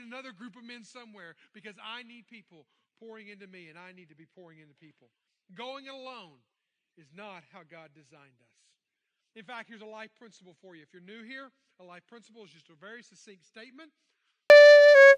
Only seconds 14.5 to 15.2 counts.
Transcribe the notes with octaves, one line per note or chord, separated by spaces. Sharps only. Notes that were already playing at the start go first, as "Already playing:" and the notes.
Already playing: D5
C#5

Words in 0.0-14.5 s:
another group of men somewhere because I need people pouring into me, and I need to be pouring into people. Going alone is not how God designed us. In fact, here's a life principle for you. If you're new here, a life principle is just a very succinct statement